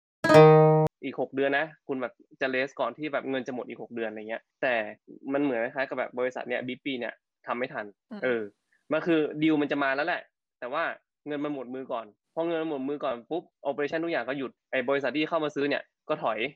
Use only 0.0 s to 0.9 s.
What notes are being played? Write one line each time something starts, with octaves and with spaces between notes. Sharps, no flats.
E4
D#4
D#3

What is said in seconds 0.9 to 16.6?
อีกหกเดือนนะ คุณแบบจะ raise ก่อนที่แบบเงินจะหมดอีกหกเดือนอะไรเงี้ย แต่ มันเหมือนคล้ายๆกับแบบบริษัทเนี่ยบีปีเนี่ยทำไม่ทันอืมเออมันคือดีลมันจะมาแล้วแหละแต่ว่าเงินมันหมดมือก่อนพอเงินมันหมดมือก่อนปุ๊บโอเปอเรชั่นทุกอย่างก็หยุดไอ้บริษัทที่เข้ามาซื้อเนี่ยก็ถอย